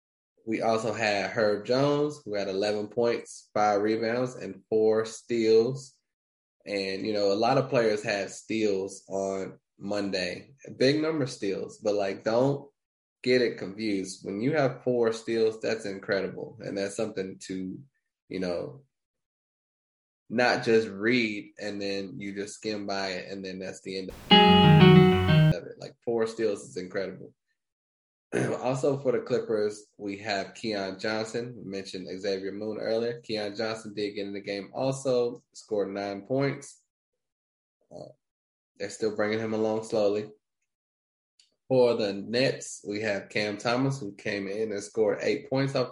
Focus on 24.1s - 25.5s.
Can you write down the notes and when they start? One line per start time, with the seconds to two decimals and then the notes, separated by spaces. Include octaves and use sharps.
24.31 F#3 G#3 G#4
24.47 F#2
24.64 D#3
24.80 F#2 F#3 F#4
24.96 F#3
25.12 F#2
25.28 D#3 D#4